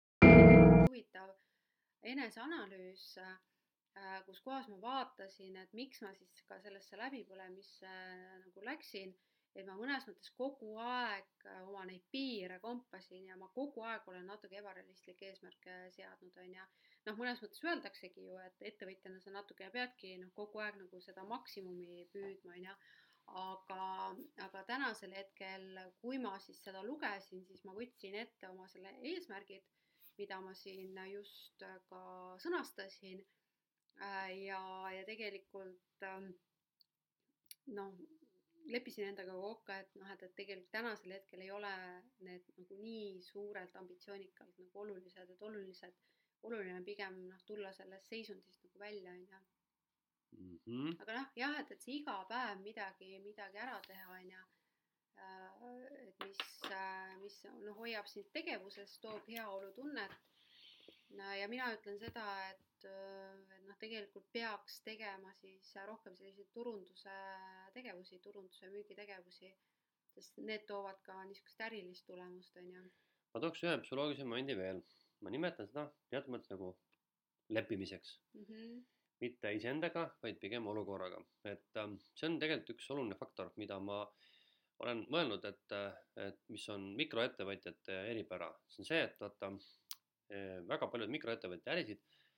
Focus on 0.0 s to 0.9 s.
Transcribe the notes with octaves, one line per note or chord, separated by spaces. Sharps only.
B1 E3 A#3 C7 D7